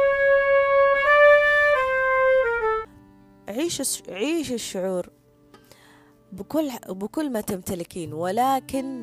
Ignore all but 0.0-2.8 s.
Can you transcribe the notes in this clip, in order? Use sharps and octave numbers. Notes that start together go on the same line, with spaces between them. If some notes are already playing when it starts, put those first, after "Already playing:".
Already playing: C#5
C#5
D5
C5
A#4
A4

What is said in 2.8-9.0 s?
عيش عيش الشعور بكل بكل ما تمتلكين ولكن